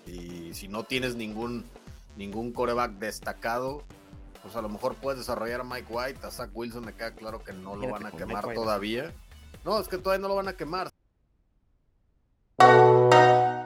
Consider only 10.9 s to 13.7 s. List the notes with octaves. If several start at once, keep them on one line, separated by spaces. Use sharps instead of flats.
B2 F#4 A4
D#4 F#5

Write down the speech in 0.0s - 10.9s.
Y si no tienes ningún, ningún coreback destacado, pues a lo mejor puedes desarrollar a Mike White, a Zach Wilson, me queda claro que no lo van a quemar todavía. No, es que todavía no lo van a quemar.